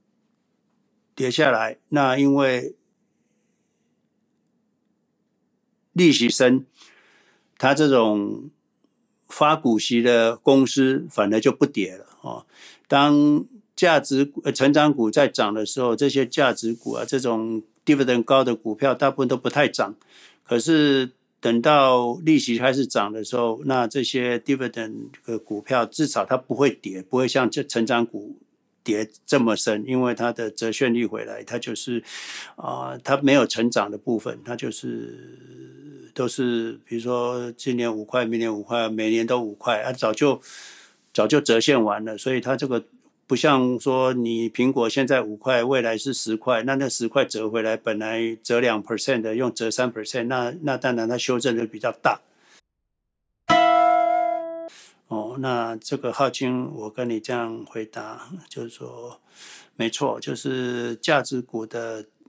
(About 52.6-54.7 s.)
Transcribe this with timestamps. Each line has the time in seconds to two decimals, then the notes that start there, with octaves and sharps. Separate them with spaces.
53.50 E4 E5 F5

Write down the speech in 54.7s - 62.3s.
哦，那这个浩清，我跟你这样回答，就是说没错，就是价值股的